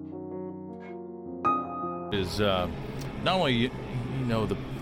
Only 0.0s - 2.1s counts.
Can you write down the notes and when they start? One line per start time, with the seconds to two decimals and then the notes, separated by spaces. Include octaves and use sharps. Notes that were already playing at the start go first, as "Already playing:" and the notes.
Already playing: F#2 D#3
0.12 F#3
0.31 F#3
0.49 F#3
0.68 A#3
0.88 F4
1.07 A#3
1.25 F2
1.44 F3 D#6
1.63 F4
1.83 F3